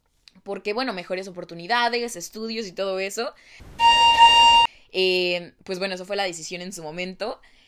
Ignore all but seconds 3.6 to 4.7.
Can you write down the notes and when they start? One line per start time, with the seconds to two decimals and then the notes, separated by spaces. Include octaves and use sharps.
3.81 A#5
4.18 A#5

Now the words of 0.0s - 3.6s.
Porque, bueno, mejores oportunidades, estudios y todo eso.